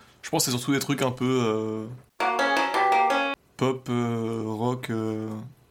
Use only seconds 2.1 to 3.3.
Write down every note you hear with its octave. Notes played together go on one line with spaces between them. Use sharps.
A#3 F#4
C#4
G#4
F#3
B2 G4
A#3
C#4